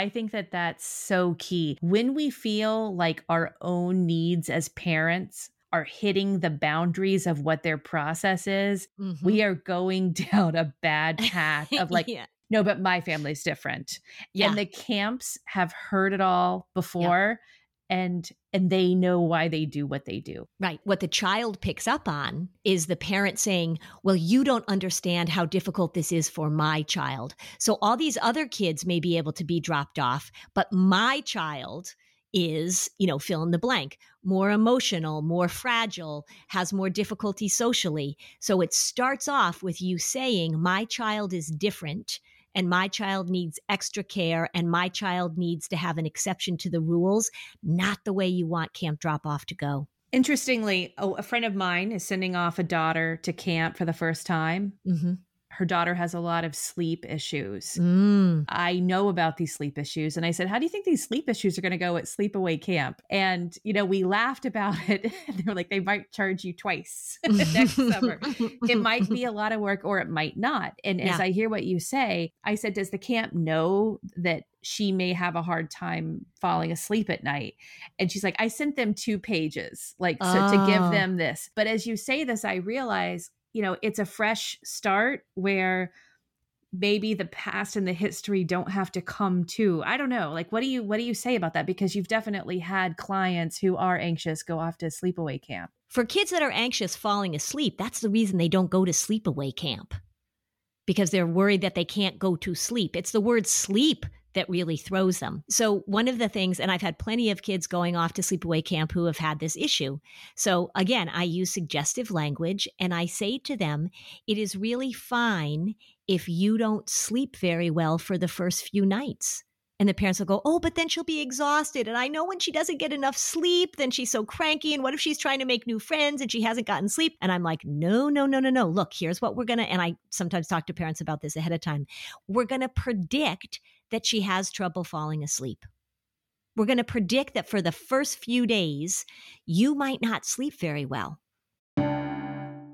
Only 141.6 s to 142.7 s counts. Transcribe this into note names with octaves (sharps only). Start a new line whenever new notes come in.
C#2 D4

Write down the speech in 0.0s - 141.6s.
I think that that's so key. When we feel like our own needs as parents are hitting the boundaries of what their process is, mm-hmm. we are going down a bad path of like, yeah. No, but my family's different. Yeah. And the camps have heard it all before yeah. and and they know why they do what they do. Right. What the child picks up on is the parent saying, "Well, you don't understand how difficult this is for my child." So all these other kids may be able to be dropped off, but my child is, you know, fill in the blank, more emotional, more fragile, has more difficulty socially. So it starts off with you saying, my child is different and my child needs extra care and my child needs to have an exception to the rules, not the way you want camp drop off to go. Interestingly, a, friend of mine is sending off a daughter to camp for the first time. Mm-hmm her daughter has a lot of sleep issues. Mm. I know about these sleep issues. And I said, How do you think these sleep issues are going to go at sleepaway camp? And, you know, we laughed about it. they were like, They might charge you twice next summer. It might be a lot of work or it might not. And yeah. as I hear what you say, I said, Does the camp know that she may have a hard time falling asleep at night. And she's like, I sent them two pages, like, so oh. to give oh. them this. But as you say this, I realize you know, it's a fresh start where maybe the past and the history don't have to come to. I don't know. Like what do you what do you say about that because you've definitely had clients who are anxious go off to sleepaway camp. For kids that are anxious falling asleep, that's the reason they don't go to sleepaway camp. Because they're worried that they can't go to sleep. It's the word sleep that really throws them. So one of the things, and I've had plenty of kids going off to sleepaway camp who have had this issue. So again, I use suggestive language and I say to them, it is really fine if you don't sleep very well for the first few nights. And the parents will go, Oh, but then she'll be exhausted. And I know when she doesn't get enough sleep, then she's so cranky. And what if she's trying to make new friends and she hasn't gotten sleep? And I'm like, No, no, no, no, no. Look, here's what we're going to, and I sometimes talk to parents about this ahead of time. We're going to predict that she has trouble falling asleep. We're going to predict that for the first few days, you might not sleep very well.